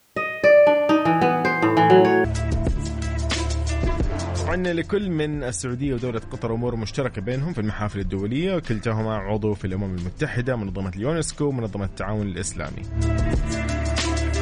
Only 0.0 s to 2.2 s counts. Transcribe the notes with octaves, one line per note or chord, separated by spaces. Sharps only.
D#5
D5
D4
D#4
E3
B3
C5
A2
E3
F#3
C#5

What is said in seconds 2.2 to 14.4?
طبعا لكل من السعودية ودولة قطر أمور مشتركة بينهم في المحافل الدولية وكلتاهما عضو في الأمم المتحدة منظمة اليونسكو ومنظمه التعاون الإسلامي.